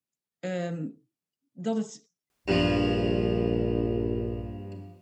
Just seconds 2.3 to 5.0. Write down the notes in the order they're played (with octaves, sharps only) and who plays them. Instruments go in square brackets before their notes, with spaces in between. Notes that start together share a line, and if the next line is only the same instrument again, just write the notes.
[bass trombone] A#1 [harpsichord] G2 F3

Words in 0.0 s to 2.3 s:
ehm, dat het